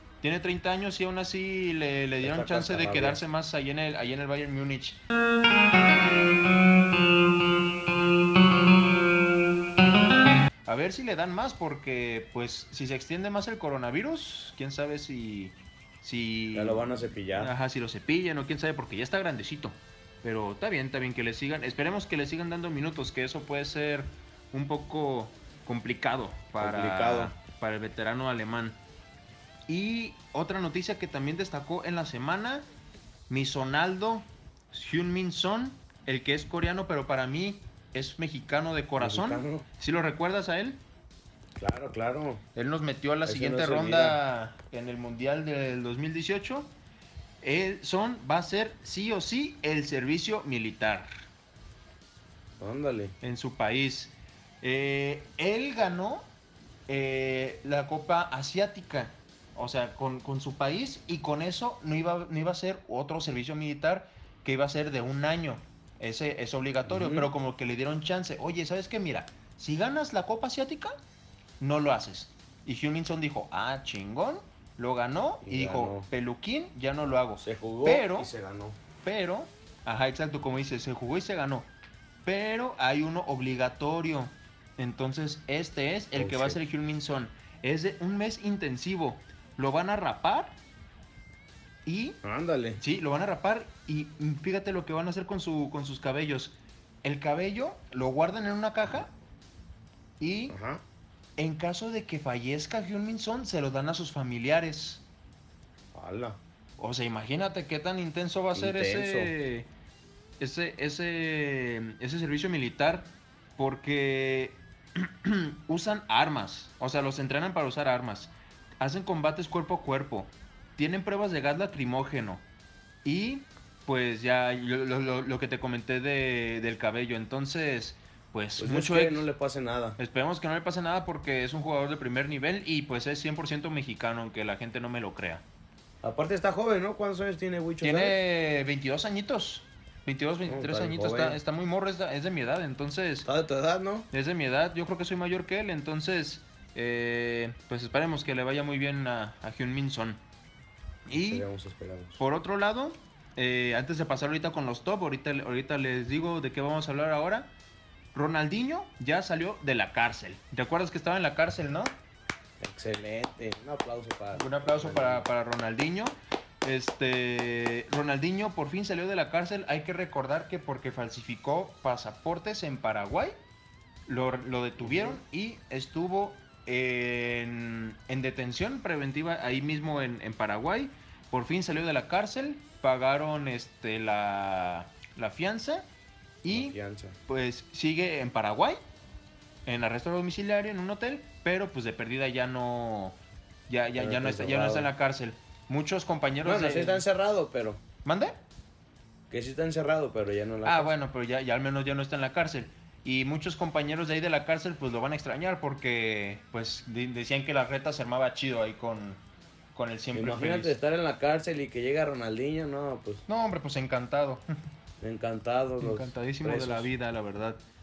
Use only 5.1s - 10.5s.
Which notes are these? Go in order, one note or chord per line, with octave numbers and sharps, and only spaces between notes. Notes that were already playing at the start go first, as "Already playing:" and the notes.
Already playing: A#3
A#4
G#3 G#4
F#3 F#4
D#4
F3 F4
F#3
F3
F3
F3
F#3
F3
F#3
F3
F#3
G#3
C4
C#3 C#4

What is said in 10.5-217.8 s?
A ver si le dan más porque, pues, si se extiende más el coronavirus, quién sabe si... si Ya lo van a cepillar. Ajá, si lo cepillan o quién sabe, porque ya está grandecito. Pero está bien, está bien que le sigan. Esperemos que le sigan dando minutos, que eso puede ser un poco complicado para, Complicado. para el veterano alemán. Y otra noticia que también destacó en la semana, mi Sonaldo Hyun-Min Son, el que es coreano, pero para mí es mexicano de corazón. Mexicano. ¿Sí lo recuerdas a él? Claro, claro. Él nos metió a la siguiente no ronda en el Mundial del 2018. Él son, va a ser sí o sí el servicio militar Ándale. en su país. Eh, él ganó eh, la Copa Asiática, o sea, con, con su país y con eso no iba, no iba a ser otro servicio militar que iba a ser de un año. Ese es obligatorio, pero como que le dieron chance. Oye, ¿sabes qué? Mira, si ganas la Copa Asiática, no lo haces. Y Hyun Son dijo, ah, chingón, lo ganó y, Y dijo, peluquín, ya no lo hago. Se jugó Pero- y se ganó. Pero, ajá, exacto, como dice, se jugó y se ganó. Pero hay uno obligatorio. Entonces, este es el que va a ser Hyun Son. Es de un mes intensivo. Lo van a rapar. Y, Ándale. sí, lo van a rapar. Y fíjate lo que van a hacer con, su, con sus cabellos. El cabello lo guardan en una caja. Y Ajá. en caso de que fallezca Hyun Son, se lo dan a sus familiares. Hala. O sea, imagínate qué tan intenso va a ser ese, ese, ese, ese servicio militar, porque usan armas, o sea, los entrenan para usar armas, hacen combates cuerpo a cuerpo, tienen pruebas de gas lacrimógeno y pues ya lo, lo- lo- que te comenté de- del cabello, entonces pues, Pues mucho es que no le pase nada. Esperemos que no le pase nada porque es un jugador de primer nivel y pues es 100% mexicano, aunque la gente no me lo crea. Aparte está joven, ¿no? ¿Cuántos años tiene Wicho? sabes? Tiene 22 añitos. 22, 23 está añitos. Está, está muy morro, es de, es de mi edad. Entonces, Está de tu edad, ¿no? es de mi edad. Yo creo que soy mayor que él. Entonces, eh, pues esperemos que le vaya muy bien a, a Hyun Min Son. Y Esperamos, esperamos. por otro lado, eh, antes de pasar ahorita con los top, ahorita, ahorita les digo de qué vamos a hablar ahora. Ronaldinho ya salió de la cárcel. ¿Te acuerdas que estaba en la cárcel, no? Excelente. Un aplauso para. Un aplauso para, para Ronaldinho. Este Ronaldinho por fin salió de la cárcel. Hay que recordar que porque falsificó pasaportes en Paraguay, lo, lo detuvieron y estuvo en, en detención preventiva ahí mismo en, en Paraguay. Por fin salió de la cárcel, pagaron este la, la fianza y pues sigue en Paraguay, en arresto domiciliario en un hotel, pero pues de perdida ya no ya ya, ya no está ya no está en la cárcel. Muchos compañeros Bueno, de sí está encerrado, pero. ¿Mande? Que sí está encerrado, pero ya no la. Ah, bueno, pero ya, ya al menos ya no está en la cárcel. Y muchos compañeros de ahí de la cárcel pues lo van a extrañar porque pues decían que la reta se armaba chido ahí con, con el siempre Imagínate feliz. estar en la cárcel y que llega Ronaldinho, no, pues No, hombre, pues encantado. encantado. Encantadísimo de la vida, la verdad.